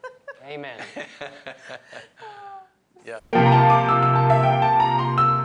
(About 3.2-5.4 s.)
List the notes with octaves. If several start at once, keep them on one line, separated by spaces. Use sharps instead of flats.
C3 F3 A#3 G5
A#5
A5
D6
E6
E6
A5
E5
G5
A5
A#5
C6
E6